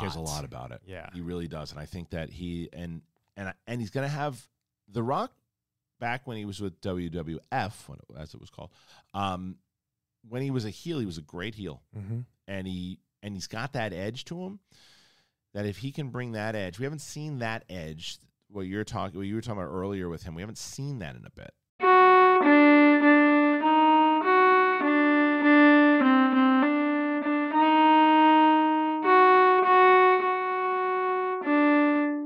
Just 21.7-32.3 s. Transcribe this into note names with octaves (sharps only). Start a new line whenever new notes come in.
F#4
D4
D4
D#4
F#4
D4
D4
C4
C4
D4
D4
D#4
F#4
F#4
F#4
D4